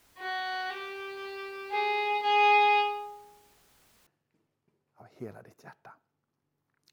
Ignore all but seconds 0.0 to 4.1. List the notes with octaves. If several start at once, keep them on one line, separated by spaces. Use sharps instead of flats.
F#4
G4
G#4
G#4